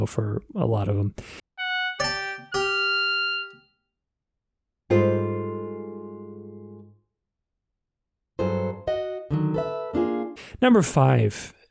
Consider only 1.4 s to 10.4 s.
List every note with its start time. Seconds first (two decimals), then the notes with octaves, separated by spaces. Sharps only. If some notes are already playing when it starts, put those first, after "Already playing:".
1.59 F#5
2.00 G4 D5 A5
2.54 G4 F6
4.90 G#2 G3 F4 G#4 A4 C5
8.39 G2 F#3 G#4 A4 C5
8.87 F#4 D#5 F#5
9.31 D3 D#3 F#3
9.54 A4 B4 E5
9.93 A#3 D4 F4 G#4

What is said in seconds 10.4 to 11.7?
Number five,